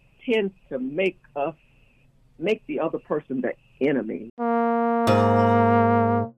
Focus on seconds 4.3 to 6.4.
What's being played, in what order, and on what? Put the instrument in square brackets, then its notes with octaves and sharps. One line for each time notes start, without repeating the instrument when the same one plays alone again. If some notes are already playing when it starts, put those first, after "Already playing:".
[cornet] A#3
[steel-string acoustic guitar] G#2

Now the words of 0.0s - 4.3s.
tends to make us make the other person the enemy